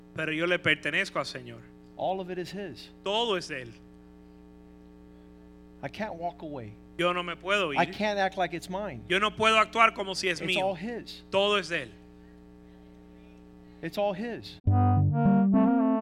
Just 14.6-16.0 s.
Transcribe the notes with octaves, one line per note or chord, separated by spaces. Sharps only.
G2 B3
D3
A#3
G3
A3 C4
A#3
A3